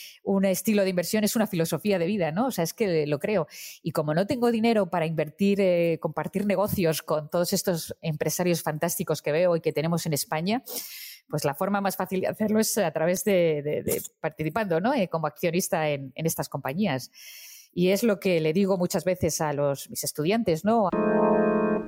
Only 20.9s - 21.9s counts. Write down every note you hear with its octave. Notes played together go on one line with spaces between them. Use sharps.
F3 G#3 A3 D#4